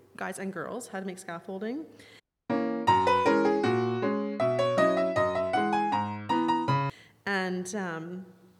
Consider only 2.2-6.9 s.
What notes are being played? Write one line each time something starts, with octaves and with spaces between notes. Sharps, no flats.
E3 A#3 C#4
F#2 A#5
B4
E3 G#3 C#4 A#4
G#4
A#2 F#4
G#3 C#4
B2 E5
C#5
F#3 C#4 E4 D#5
E5
F#2 D#5
E5
E3 G#3 F#5
G#5
G#2 A#5
E3 B3 A#5
A#5
C#3 B5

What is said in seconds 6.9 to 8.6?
And um,